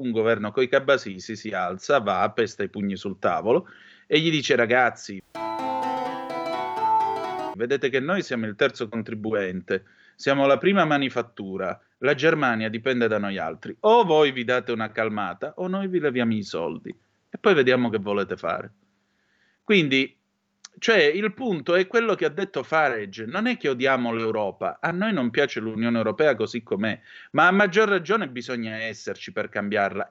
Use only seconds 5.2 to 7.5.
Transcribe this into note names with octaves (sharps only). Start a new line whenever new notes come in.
A2 E4
A2 C4
B3 C4
B3
E3 C4
B3 E4
E4
A2 F#4
A2 A4
A2 G4
E4
A2 F#4
D#4